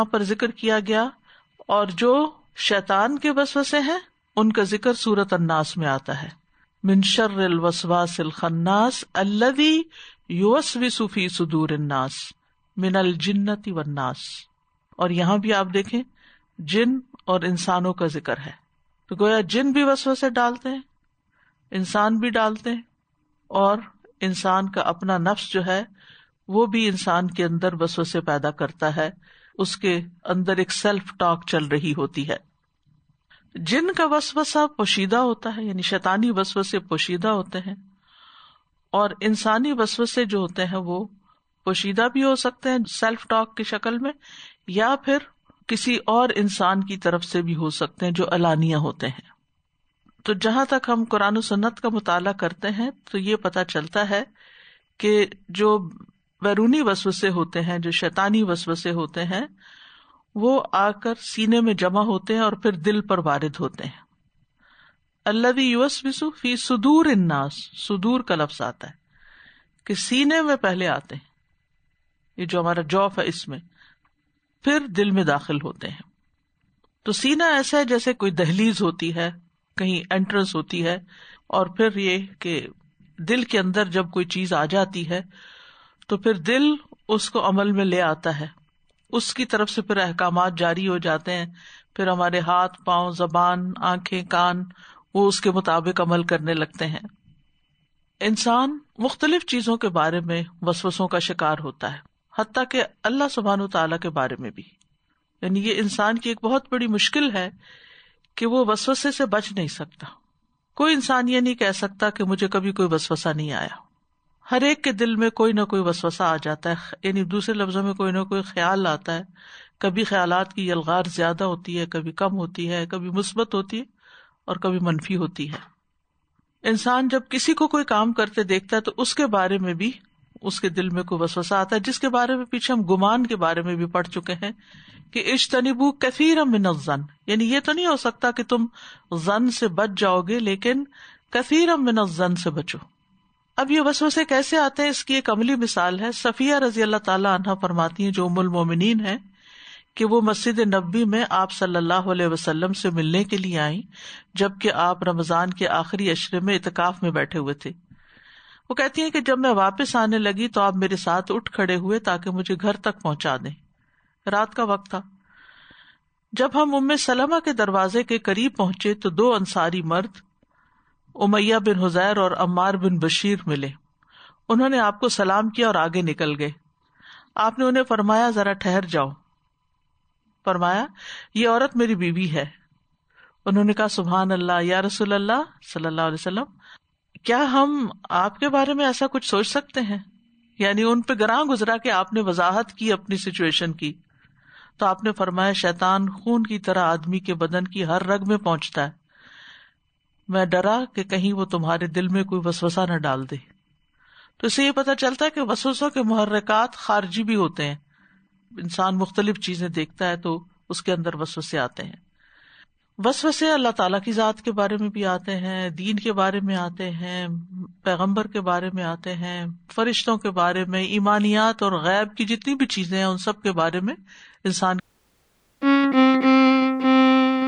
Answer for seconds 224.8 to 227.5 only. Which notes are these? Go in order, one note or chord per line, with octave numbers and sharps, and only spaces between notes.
C#4
C4
C4
C4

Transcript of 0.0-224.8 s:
پر ذکر کیا گیا۔ اور جو شیتان کے وسوسے ہیں، ان کا ذکر سورت الناس میں آتا ہے۔ منشر الوسواس الخناس الدی یوس وسفی سدور الناس۔ من الجنتی وناس اور یہاں بھی آپ دیکھیں، جن اور انسانوں کا ذکر ہے۔ تو گویا جن بھی وسو سے ڈالتے ہیں، انسان بھی ڈالتے ہیں، اور انسان کا اپنا نفس جو ہے، وہ بھی انسان کے اندر وسو سے پیدا کرتا ہے۔ اس کے اندر ایک سیلف ٹاک چل رہی ہوتی ہے۔ جن کا وسوسا پوشیدہ ہوتا ہے یعنی شیطانی وسوسے پوشیدہ ہوتے ہیں، اور انسانی وسوسے جو ہوتے ہیں، وہ پوشیدہ بھی ہو سکتے ہیں سیلف ٹاک کی شکل میں، یا پھر کسی اور انسان کی طرف سے بھی ہو سکتے ہیں جو الانیہ ہوتے ہیں۔ تو جہاں تک ہم قرآن و سنت کا مطالعہ کرتے ہیں، تو یہ پتا چلتا ہے کہ جو بیرونی وسوسے ہوتے ہیں، جو شیطانی وسوسے ہوتے ہیں، وہ آ کر سینے میں جمع ہوتے ہیں اور پھر دل پر وارد ہوتے ہیں۔ اللہ یوس وسو فی سدور اناس سدور کا لفظ آتا ہے کہ سینے میں پہلے آتے ہیں۔ یہ جو ہمارا جاف ہے اس میں، پھر دل میں داخل ہوتے ہیں۔ تو سینا ایسا ہے جیسے کوئی دہلیز ہوتی ہے، کہیں اینٹرنس ہوتی ہے، اور پھر یہ کہ دل کے اندر جب کوئی چیز آ جاتی ہے، تو پھر دل اس کو عمل میں لے آتا ہے۔ اس کی طرف سے پھر احکامات جاری ہو جاتے ہیں۔ پھر ہمارے ہاتھ، پاؤں، زبان، آنکھیں، کان، وہ اس کے مطابق عمل کرنے لگتے ہیں۔ انسان مختلف چیزوں کے بارے میں وسوسوں کا شکار ہوتا ہے۔ حتیٰ کہ اللہ سبحان تعالی کے بارے میں بھی۔ یعنی یہ انسان کی ایک بہت بڑی مشکل ہے کہ وہ وسوسے سے بچ نہیں سکتا۔ کوئی انسان یہ نہیں کہہ سکتا کہ مجھے کبھی کوئی وسوسا نہیں آیا۔ ہر ایک کے دل میں کوئی نہ کوئی وسوسا آ جاتا ہے یعنی دوسرے لفظوں میں کوئی نہ کوئی خیال آتا ہے۔ کبھی خیالات کی یلغار زیادہ ہوتی ہے، کبھی کم ہوتی ہے، کبھی مثبت ہوتی ہے اور کبھی منفی ہوتی ہے۔ انسان جب کسی کو کوئی کام کرتے دیکھتا ہے تو اس کے بارے میں بھی اس کے دل میں کوئی وسوسا آتا ہے، جس کے بارے میں پیچھے ہم گمان کے بارے میں بھی پڑھ چکے ہیں کہ اشتنبو کثیر من الزن یعنی یہ تو نہیں ہو سکتا کہ تم زن سے بچ جاؤ گے، لیکن کثیر من الزن سے بچو۔ اب یہ وسوسے کیسے آتے ہیں؟ اس کی ایک عملی مثال ہے۔ صفیہ رضی اللہ تعالیٰ عنہ فرماتی ہیں، جو ام المومنین ہے کہ وہ مسجد نبی میں آپ صلی اللہ علیہ وسلم سے ملنے کے لیے آئی جبکہ آپ رمضان کے آخری اشرے میں اتکاف میں بیٹھے ہوئے تھے۔ وہ کہتی ہیں کہ جب میں واپس آنے لگی تو آپ میرے ساتھ اٹھ کھڑے ہوئے تاکہ مجھے گھر تک پہنچا دیں۔ رات کا وقت تھا۔ جب ہم ام سلمہ کے دروازے کے قریب پہنچے تو دو انصاری مرد، امیہ بن حزیر اور عمار بن بشیر ملے۔ انہوں نے آپ کو سلام کیا اور آگے نکل گئے۔ آپ نے انہیں فرمایا، ذرا ٹھہر جاؤ۔ فرمایا، یہ عورت میری بیوی ہے۔ انہوں نے کہا، سبحان اللہ، یا رسول اللہ، صلی اللہ علیہ وسلم کیا ہم آپ کے بارے میں ایسا کچھ سوچ سکتے ہیں؟ یعنی ان پہ گراں گزرا کہ آپ نے وضاحت کی اپنی سچویشن کی۔ تو آپ نے فرمایا شیتان خون کی طرح آدمی کے بدن کی ہر رگ میں پہنچتا ہے۔ میں ڈرا کہ کہیں وہ تمہارے دل میں کوئی وسوسا نہ ڈال دے۔ تو اسے یہ پتا چلتا ہے کہ وسوسوں کے محرکات خارجی بھی ہوتے ہیں۔ انسان مختلف چیزیں دیکھتا ہے تو اس کے اندر وسوسے آتے ہیں۔ وسوسے اللہ تعالیٰ کی ذات کے بارے میں بھی آتے ہیں، دین کے بارے میں آتے ہیں، پیغمبر کے بارے میں آتے ہیں، فرشتوں کے بارے میں، ایمانیات اور غیب کی جتنی بھی چیزیں ہیں، ان سب کے بارے میں انسان